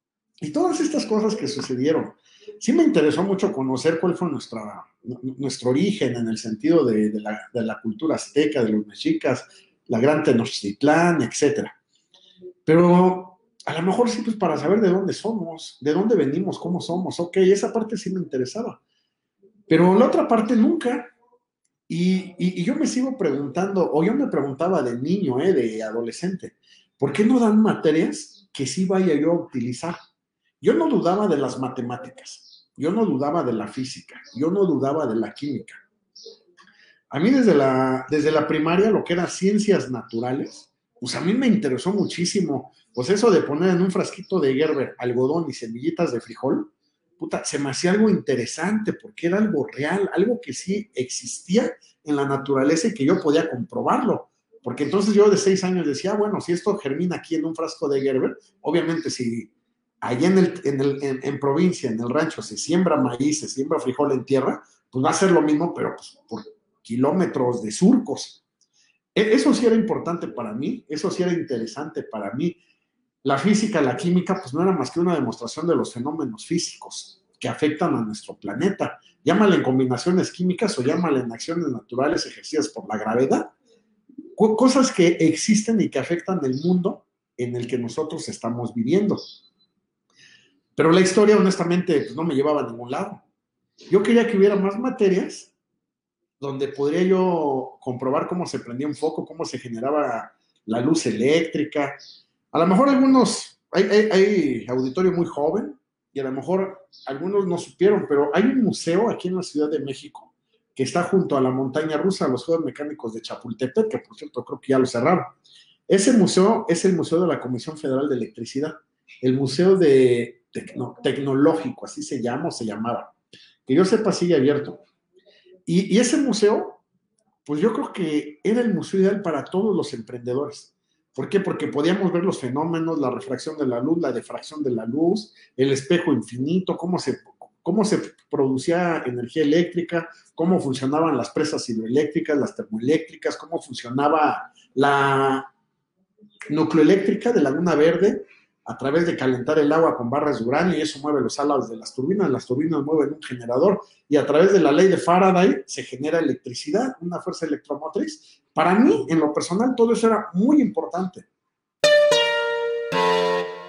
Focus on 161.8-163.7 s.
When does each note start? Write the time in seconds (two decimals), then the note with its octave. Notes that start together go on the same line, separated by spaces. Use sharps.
161.84 D5
162.11 A#4
162.92 F2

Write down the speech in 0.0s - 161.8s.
y todas estas cosas que sucedieron. Sí me interesó mucho conocer cuál fue nuestra, nuestro origen en el sentido de, la, cultura azteca, de los mexicas, la gran Tenochtitlán, etc. Pero a lo mejor sí, pues para saber de dónde somos, de dónde venimos, cómo somos, ok, esa parte sí me interesaba. Pero la otra parte nunca. Y, y, yo me sigo preguntando, o yo me preguntaba de niño, eh, de adolescente, ¿por qué no dan materias que sí vaya yo a utilizar? Yo no dudaba de las matemáticas, yo no dudaba de la física, yo no dudaba de la química. A mí desde la, desde la primaria, lo que eran ciencias naturales, pues a mí me interesó muchísimo. Pues eso de poner en un frasquito de Gerber algodón y semillitas de frijol, puta, se me hacía algo interesante porque era algo real, algo que sí existía en la naturaleza y que yo podía comprobarlo. Porque entonces yo de seis años decía, bueno, si esto germina aquí en un frasco de Gerber, obviamente si allá en, el, en, el, en, provincia, en el rancho, se siembra maíz, se siembra frijol en tierra, pues va a ser lo mismo, pero pues, por kilómetros de surcos. E, eso sí era importante para mí, eso sí era interesante para mí. La física, la química, pues no era más que una demostración de los fenómenos físicos que afectan a nuestro planeta. Llámale en combinaciones químicas o llámale en acciones naturales ejercidas por la gravedad. Cosas que existen y que afectan el mundo en el que nosotros estamos viviendo. Pero la historia, honestamente, pues, no me llevaba a ningún lado. Yo quería que hubiera más materias donde podría yo comprobar cómo se prendía un foco, cómo se generaba la luz eléctrica. A lo mejor algunos, hay, hay, auditorio muy joven y a lo mejor algunos no supieron, pero hay un museo aquí en la Ciudad de México que está junto a la montaña rusa, los Juegos Mecánicos de Chapultepec, que por cierto creo que ya lo cerraron. Ese museo es el Museo de la Comisión Federal de Electricidad, el Museo de Tecnológico, así se llama o se llamaba. Que yo sepa, sigue abierto. Y, ese museo, pues yo creo que era el museo ideal para todos los emprendedores. ¿Por qué? Porque podíamos ver los fenómenos, la refracción de la luz, la difracción de la luz, el espejo infinito, cómo se, cómo se producía energía eléctrica, cómo funcionaban las presas hidroeléctricas, las termoeléctricas, cómo funcionaba la nucleoeléctrica de Laguna Verde, a través de calentar el agua con barras de uranio y eso mueve los alas de las turbinas, las turbinas mueven un generador y a través de la ley de Faraday se genera electricidad, una fuerza electromotriz. Para mí, en lo personal, todo eso era muy importante.